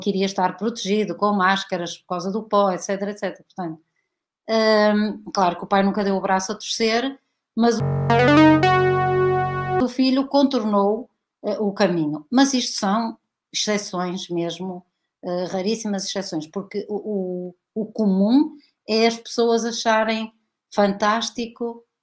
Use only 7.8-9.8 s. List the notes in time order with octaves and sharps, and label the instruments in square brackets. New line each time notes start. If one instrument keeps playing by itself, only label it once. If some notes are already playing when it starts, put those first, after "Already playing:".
Already playing: [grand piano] F#1
[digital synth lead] A#3
B3
D4
D#4
F#4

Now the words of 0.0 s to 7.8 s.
queria estar protegido com máscaras por causa do pó, etc, etc. Portanto, hum, claro que o pai nunca deu o braço a torcer, mas